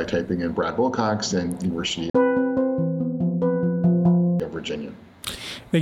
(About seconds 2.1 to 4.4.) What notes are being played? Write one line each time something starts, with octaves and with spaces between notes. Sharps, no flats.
C4 B4
C4
C4 C5
E3
B3
F3
C4 B4
F3
F3
F3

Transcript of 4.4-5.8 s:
of Virginia. Thank